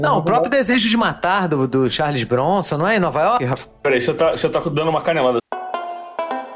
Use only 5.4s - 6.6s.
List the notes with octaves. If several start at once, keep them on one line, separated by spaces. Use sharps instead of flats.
F#4
F4
E4
C4